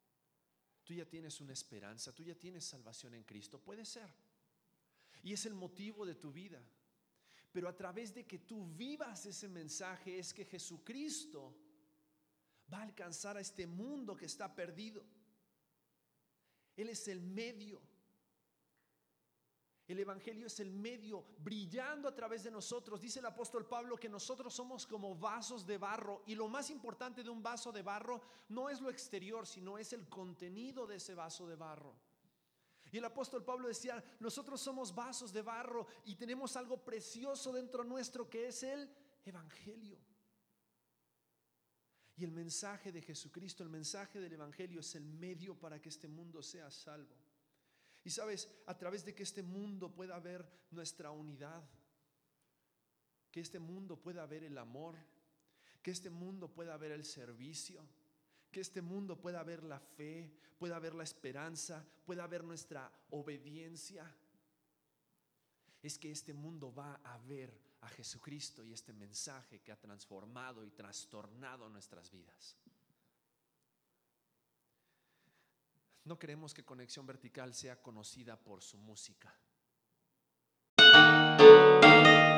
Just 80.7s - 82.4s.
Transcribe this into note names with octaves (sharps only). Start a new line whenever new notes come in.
F#5
D#3 A#3
D3 F#3 B3
D#3 A#3 F5
D#5